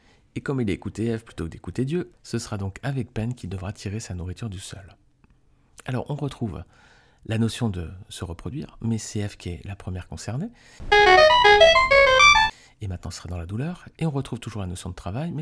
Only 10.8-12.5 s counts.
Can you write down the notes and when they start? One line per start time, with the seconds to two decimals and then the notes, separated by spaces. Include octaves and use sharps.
10.92 G#4
11.06 F#4
11.17 D#5
11.30 B5
11.44 G#4
11.61 E5
11.75 C6
11.91 C#5
12.06 C5
12.19 D6
12.35 A5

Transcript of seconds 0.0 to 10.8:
Et comme il a écouté Ève plutôt que d'écouter Dieu, ce sera donc avec peine qu'il devra tirer sa nourriture du sol. Alors on retrouve la notion de se reproduire, mais c'est Ève qui est la première concernée,